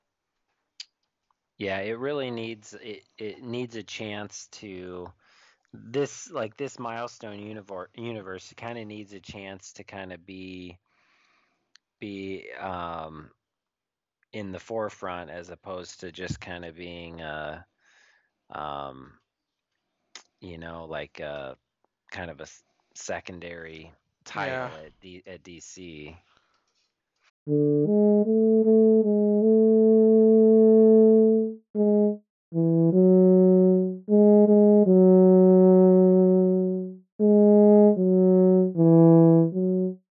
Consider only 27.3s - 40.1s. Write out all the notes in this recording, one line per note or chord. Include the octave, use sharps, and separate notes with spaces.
D3
G#3
A3
A3
G#3
A3
G#3
E3
F#3
G#3
G#3
F#3
G#3
F#3
E3
F#3